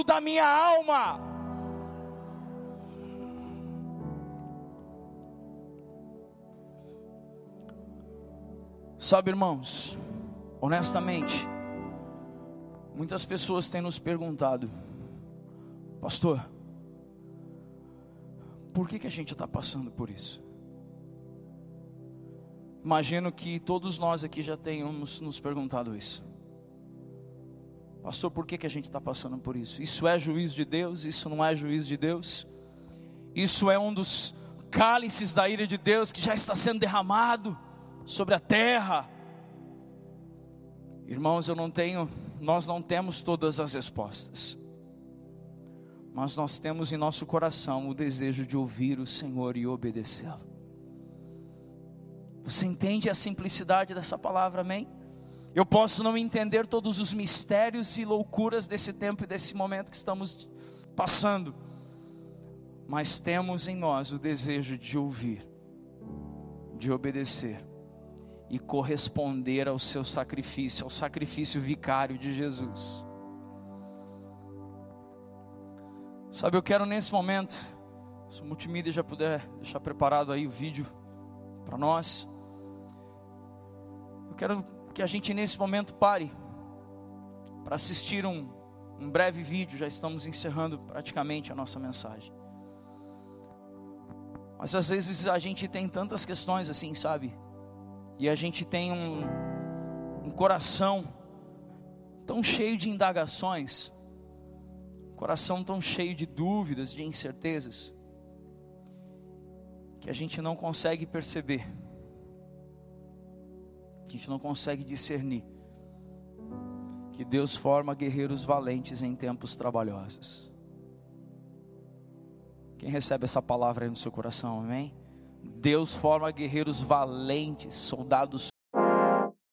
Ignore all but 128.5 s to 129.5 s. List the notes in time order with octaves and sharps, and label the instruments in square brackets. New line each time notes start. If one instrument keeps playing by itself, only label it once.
[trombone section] F3 G3 G#3 A#3 C4 F4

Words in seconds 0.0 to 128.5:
da minha alma. Sabe, irmãos, honestamente, muitas pessoas têm nos perguntado, pastor, por que, que a gente está passando por isso? Imagino que todos nós aqui já tenhamos nos perguntado isso. Pastor, por que, que a gente está passando por isso? Isso é juízo de Deus? Isso não é juízo de Deus? Isso é um dos cálices da ira de Deus que já está sendo derramado sobre a terra. Irmãos, eu não tenho, nós não temos todas as respostas. Mas nós temos em nosso coração o desejo de ouvir o Senhor e obedecê-lo. Você entende a simplicidade dessa palavra, amém? Eu posso não entender todos os mistérios e loucuras desse tempo e desse momento que estamos passando, mas temos em nós o desejo de ouvir, de obedecer e corresponder ao seu sacrifício, ao sacrifício vicário de Jesus. Sabe, eu quero nesse momento, se o multimídia já puder deixar preparado aí o vídeo para nós, eu quero que a gente nesse momento pare para assistir um, um breve vídeo, já estamos encerrando praticamente a nossa mensagem. Mas às vezes a gente tem tantas questões assim, sabe? E a gente tem um, um coração tão cheio de indagações, um coração tão cheio de dúvidas, de incertezas, que a gente não consegue perceber a gente não consegue discernir que Deus forma guerreiros valentes em tempos trabalhosos. Quem recebe essa palavra aí no seu coração, amém? Deus forma guerreiros valentes, soldados